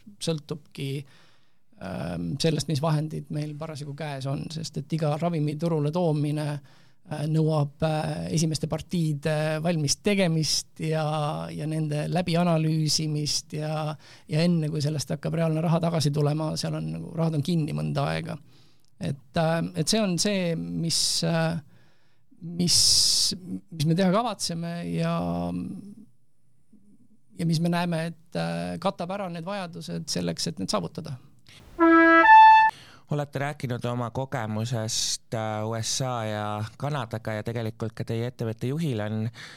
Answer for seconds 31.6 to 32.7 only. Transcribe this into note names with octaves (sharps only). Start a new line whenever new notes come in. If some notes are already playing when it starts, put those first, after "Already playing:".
E4
A5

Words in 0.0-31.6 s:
sõltubki ähm, sellest, mis vahendid meil parasjagu käes on, sest et iga ravimi turule toomine äh, nõuab äh, esimeste partiide valmis tegemist ja, ja nende läbianalüüsimist ja, ja enne, kui sellest hakkab reaalne raha tagasi tulema, seal on nagu, rahad on kinni mõnda aega. et, äh, et see on see, mis, mis, mis me teha kavatseme ja ja mis me näeme, et katab ära need vajadused selleks, et need saavutada